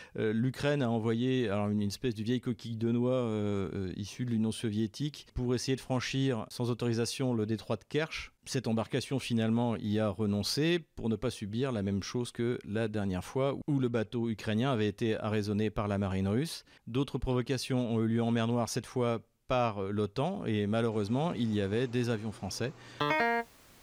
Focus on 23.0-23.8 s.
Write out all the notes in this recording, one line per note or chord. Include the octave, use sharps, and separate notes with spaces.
D3
D#4
A#3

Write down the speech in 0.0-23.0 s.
Euh, L'Ukraine a envoyé alors, une, espèce de vieille coquille de noix issue de l'Union soviétique pour essayer de franchir sans autorisation le détroit de Kerch cette embarcation finalement y a renoncé pour ne pas subir la même chose que la dernière fois où le bateau ukrainien avait été arraisonné par la marine russe. D'autres provocations ont eu lieu en mer Noire, cette fois par l'OTAN, et malheureusement il y avait des avions français.